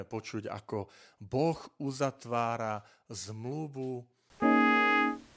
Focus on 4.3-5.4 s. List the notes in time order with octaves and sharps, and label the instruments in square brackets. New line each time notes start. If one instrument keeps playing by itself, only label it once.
[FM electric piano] A#3 C#4 D#4 [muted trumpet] G#4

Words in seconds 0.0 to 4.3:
počuť, ako Boh uzatvára zmluvu